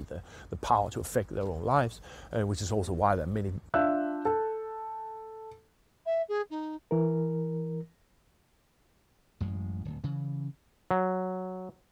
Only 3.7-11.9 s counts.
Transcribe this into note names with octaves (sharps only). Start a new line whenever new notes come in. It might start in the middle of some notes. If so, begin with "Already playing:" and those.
D4 F4 E5 E6 F#6 G6
A4
E5
G#4
D#4
E3 A#4
A1 F#2 G#3
D1
C#3 E3
F#3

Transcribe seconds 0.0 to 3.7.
the, the power to affect their own lives, uh, which is also why there are many